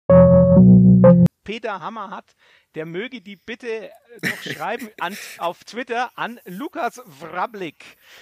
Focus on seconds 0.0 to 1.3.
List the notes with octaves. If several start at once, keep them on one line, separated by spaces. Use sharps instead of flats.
F2 C3 F3 C#5
C#2 B2 F#3
C3 F3 C5